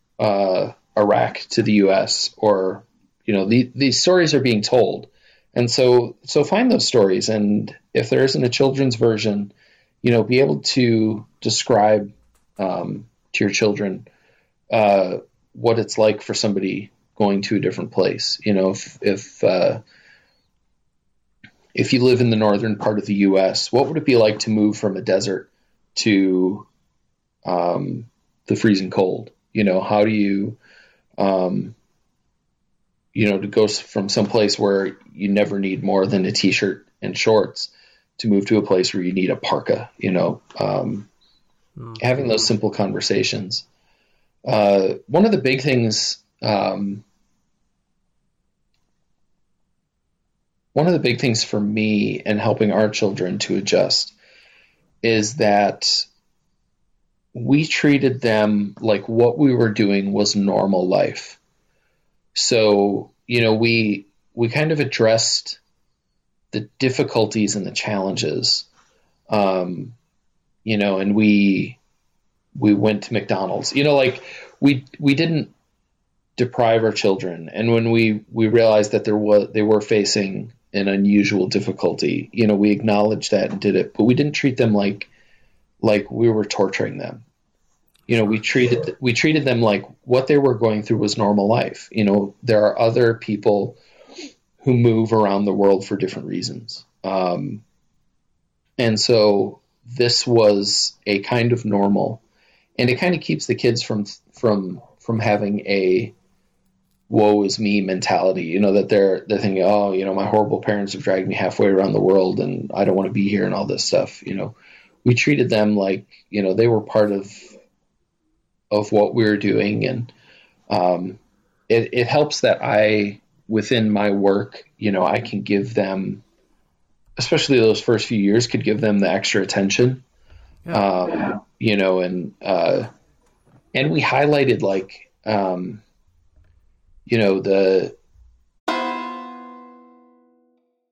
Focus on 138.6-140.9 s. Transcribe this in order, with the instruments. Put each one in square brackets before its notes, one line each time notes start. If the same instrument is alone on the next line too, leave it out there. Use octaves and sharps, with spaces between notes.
[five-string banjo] B3 E4 F4 C5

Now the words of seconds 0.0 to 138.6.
uh, Iraq to the U.S. or you know the, these stories are being told, and so so find those stories and if there isn't a children's version, you know, be able to describe um, to your children uh, what it's like for somebody going to a different place. You know, if if uh, if you live in the northern part of the U.S., what would it be like to move from a desert to um, the freezing cold? You know, how do you, um, you know, to go from some place where you never need more than a t-shirt and shorts to move to a place where you need a parka, you know, um, mm-hmm. having those simple conversations. Uh, one of the big things, um, one of the big things for me and helping our children to adjust is that we treated them like what we were doing was normal life. So, you know, we we kind of addressed the difficulties and the challenges. Um, you know, and we we went to McDonald's. You know, like we we didn't deprive our children, and when we we realized that there was they were facing an unusual difficulty, you know, we acknowledged that and did it, but we didn't treat them like like we were torturing them. You know, we treated we treated them like what they were going through was normal life. You know, there are other people who move around the world for different reasons. Um, and so this was a kind of normal, and it kind of keeps the kids from from from having a woe is me mentality. You know that they're they're thinking, oh, you know, my horrible parents have dragged me halfway around the world, and I don't want to be here, and all this stuff. You know, we treated them like you know they were part of of what we were doing, and um, it it helps that I within my work, you know, I can give them, especially those first few years, could give them the extra attention. Yeah. Um, you know, and uh, and we highlighted like um, you know the